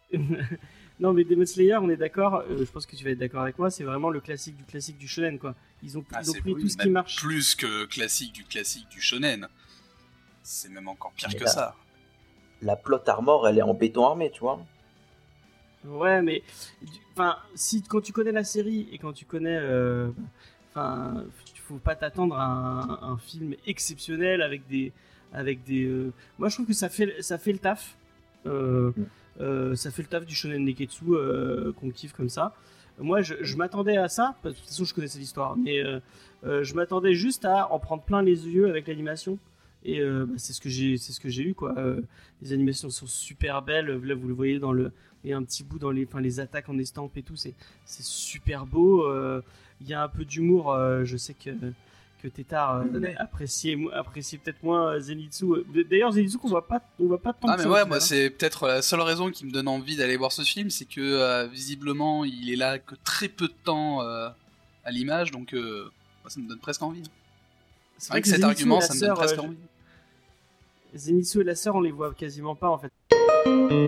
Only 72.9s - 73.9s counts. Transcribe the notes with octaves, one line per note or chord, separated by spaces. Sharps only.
A#4
D#5
C4
D3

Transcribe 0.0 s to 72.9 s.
non, mais Demon Slayer, on est d'accord. euh, je pense que tu vas être d'accord avec moi. C'est vraiment le classique du classique du shonen, quoi. Ils ont, Ah, ils ont c'est pris oui, tout ce qui même marche. Plus que classique du classique du shonen. C'est même encore pire Mais que là- ça. La plot armor, elle est en béton armé, tu vois. Ouais, mais enfin, si quand tu connais la série et quand tu connais, euh, enfin, il faut pas t'attendre à un, un film exceptionnel avec des, avec des. euh, Moi, je trouve que ça fait, ça fait le taf. Euh, Mm. Euh, ça fait le taf du shonen neketsu euh, qu'on kiffe comme ça. Moi, je, m'attendais à ça. parce que De toute façon, je connaissais l'histoire, mais euh, je m'attendais juste à en prendre plein les yeux avec l'animation. Et bah, c'est ce que j'ai, c'est ce que j'ai eu quoi. Les animations sont super belles. Là, vous le voyez dans le, il y a un petit bout dans les, enfin, les attaques en estampe et tout. C'est, c'est super beau. Il y a un peu d'humour. je sais que que Tétard euh, appréciait, appréciait peut-être moins euh, Zenitsu. D'ailleurs, Zenitsu qu'on voit pas, on voit pas tant Ah que mais ça ouais, moi hein. c'est peut-être la seule raison qui me donne envie d'aller voir ce film, c'est que euh, visiblement il est là que très peu de temps euh, à l'image, donc euh, ça me donne presque envie. C'est Avec que cet Zenitsu argument, et la ça me donne sœur, presque euh, envie. Zenitsu et la sœur, on les voit quasiment pas en fait.